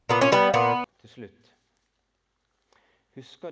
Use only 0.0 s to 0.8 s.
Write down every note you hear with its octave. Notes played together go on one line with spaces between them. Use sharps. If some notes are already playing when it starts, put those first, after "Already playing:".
A#2 B3
C#4
G3 B3
A#2 B3